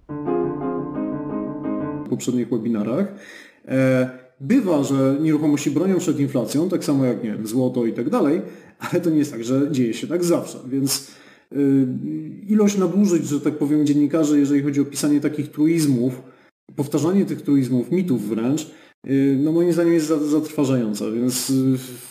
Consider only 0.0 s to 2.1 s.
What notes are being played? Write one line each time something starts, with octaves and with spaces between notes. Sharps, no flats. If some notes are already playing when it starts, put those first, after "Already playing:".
D3
F3 C4 F4 G#4
D3
F3 C4 F4 G#4
D3
G#3 C4 D#4
D3
G#3 C4 D#4
D3
G#3 C4 D#4
D3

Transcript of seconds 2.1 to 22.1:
poprzednich webinarach. E, bywa, że nieruchomości bronią przed inflacją, tak samo jak nie wiem, złoto i tak dalej, ale to nie jest tak, że dzieje się tak zawsze, więc y, ilość nadużyć, że tak powiem, dziennikarzy, jeżeli chodzi o pisanie takich truizmów, powtarzanie tych truizmów, mitów wręcz, no moim zdaniem jest zatrważająca, więc